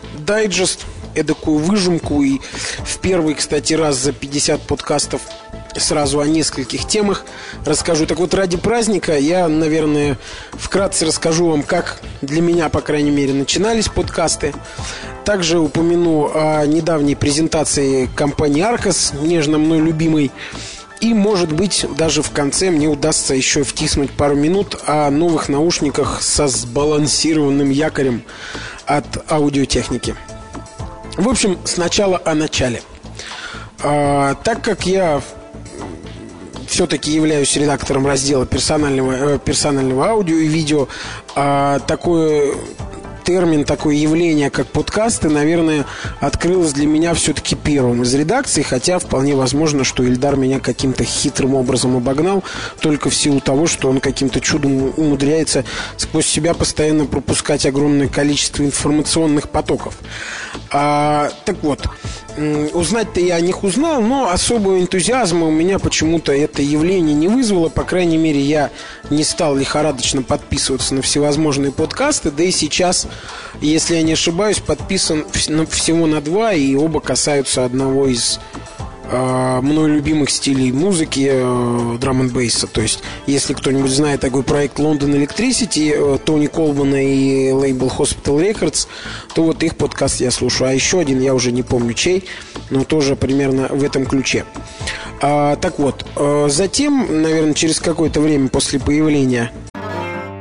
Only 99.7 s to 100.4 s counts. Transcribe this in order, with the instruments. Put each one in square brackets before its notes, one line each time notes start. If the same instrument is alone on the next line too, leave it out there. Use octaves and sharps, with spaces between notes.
[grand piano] G2 [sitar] A#3
[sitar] G#3
[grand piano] F3 [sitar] A#3
[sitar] C4
[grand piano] G2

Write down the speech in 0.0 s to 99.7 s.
дайджест, эдакую выжимку и в первый, кстати, раз за 50 подкастов сразу о нескольких темах расскажу. Так вот, ради праздника я, наверное, вкратце расскажу вам, как для меня, по крайней мере, начинались подкасты. Также упомяну о недавней презентации компании Arcos, нежно мной любимой. И, может быть, даже в конце мне удастся еще втиснуть пару минут о новых наушниках со сбалансированным якорем от аудиотехники. В общем, сначала о начале. А, так как я все-таки являюсь редактором раздела персонального, э, персонального аудио и видео, а такое термин, такое явление, как подкасты, наверное, открылось для меня все-таки первым из редакций, хотя вполне возможно, что Ильдар меня каким-то хитрым образом обогнал, только в силу того, что он каким-то чудом умудряется сквозь себя постоянно пропускать огромное количество информационных потоков. А, так вот, узнать-то я о них узнал, но особого энтузиазма у меня почему-то это явление не вызвало. По крайней мере, я не стал лихорадочно подписываться на всевозможные подкасты. Да и сейчас, если я не ошибаюсь, подписан всего на два, и оба касаются одного из э, мной любимых стилей музыки э, драм н бейса. То есть, если кто-нибудь знает такой проект London Electricity, э, Тони Колбана и лейбл Hospital Records, то вот их подкаст я слушаю. А еще один, я уже не помню чей, но тоже примерно в этом ключе. А, так вот, э, затем, наверное, через какое-то время после появления